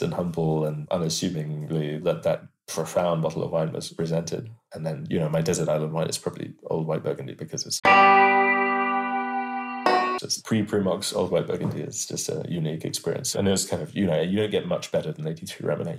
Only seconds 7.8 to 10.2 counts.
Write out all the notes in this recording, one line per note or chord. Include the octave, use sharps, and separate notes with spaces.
G3 B3 G4
F#4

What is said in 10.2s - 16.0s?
just pre premox old white Burgundy. It's just a unique experience. And it was kind of, you know, you don't get much better than 83 Ramonet.